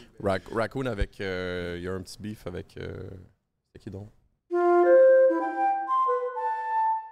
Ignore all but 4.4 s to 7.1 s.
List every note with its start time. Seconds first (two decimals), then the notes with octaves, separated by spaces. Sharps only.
4.51 F4
4.85 C5
5.29 E4
5.41 G5
5.88 C6
6.08 B4
6.36 A5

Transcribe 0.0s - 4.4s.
Rac- Raccoon avec. euh, Il y a un petit beef avec. euh, C'est qui donc?